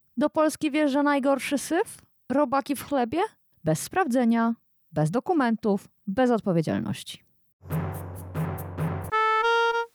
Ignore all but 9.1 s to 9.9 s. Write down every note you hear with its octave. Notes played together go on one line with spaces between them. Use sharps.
A4
A#4
A#4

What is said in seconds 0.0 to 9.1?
Do Polski wjeżdża najgorszy syf? Robaki w chlebie? Bez sprawdzenia, bez dokumentów, bez odpowiedzialności.